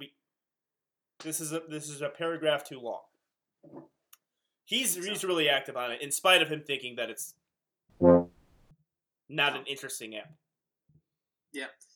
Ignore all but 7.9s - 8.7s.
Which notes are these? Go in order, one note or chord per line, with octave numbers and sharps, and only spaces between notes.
F2 F3